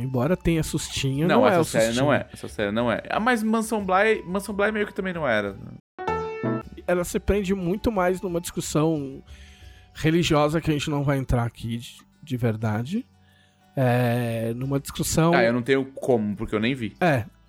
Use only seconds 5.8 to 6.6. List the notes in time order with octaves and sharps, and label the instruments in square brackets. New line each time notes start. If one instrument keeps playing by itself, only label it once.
[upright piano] F#4
[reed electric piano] E2 [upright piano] A4
[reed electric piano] B2 A3 E4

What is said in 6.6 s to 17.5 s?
Ela se prende muito mais numa discussão religiosa que a gente não vai entrar aqui de, de verdade. É, numa discussão. Ah, eu não tenho como, porque eu nem vi. É.